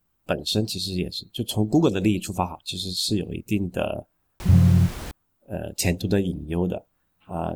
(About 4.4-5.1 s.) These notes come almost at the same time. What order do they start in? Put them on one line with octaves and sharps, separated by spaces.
F#3 F#2 C3 F3